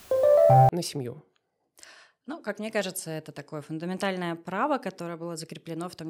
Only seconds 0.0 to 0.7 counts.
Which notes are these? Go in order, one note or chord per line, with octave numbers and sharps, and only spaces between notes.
C5
D5
E5
C3 G5